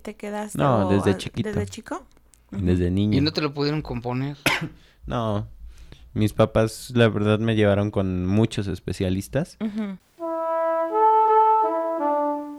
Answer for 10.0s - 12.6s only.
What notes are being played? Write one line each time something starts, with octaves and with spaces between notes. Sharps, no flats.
E4
A4
A4
E4
D4